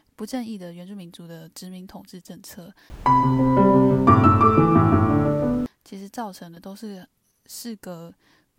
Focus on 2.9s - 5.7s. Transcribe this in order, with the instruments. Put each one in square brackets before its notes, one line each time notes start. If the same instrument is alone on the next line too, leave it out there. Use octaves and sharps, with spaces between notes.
[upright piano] C3 B5
C3
C4
G3
C3
C3
A2 D6
A2 E6
A3 D6
E3
A2
A2
D3
D4
B3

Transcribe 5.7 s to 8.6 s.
其实造成的都是事隔